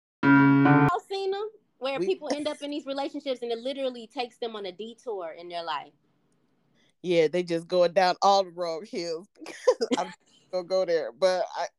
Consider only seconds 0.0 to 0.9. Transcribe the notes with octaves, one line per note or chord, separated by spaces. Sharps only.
C#3
D3